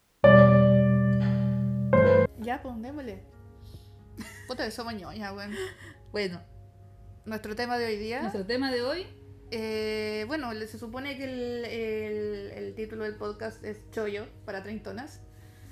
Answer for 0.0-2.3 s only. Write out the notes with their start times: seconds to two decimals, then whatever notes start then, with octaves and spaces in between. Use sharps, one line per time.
0.23 E2 B2 G3 D5
1.93 G2 E3 A3 C5
2.04 B4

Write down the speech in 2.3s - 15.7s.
Ya, pues, démosle. Puta que somos ñoña, weón. Bueno, Nuestro tema de hoy día. nuestro tema de hoy, eh, bueno, se supone que el, el- el título del podcast es Choyo para treintonas.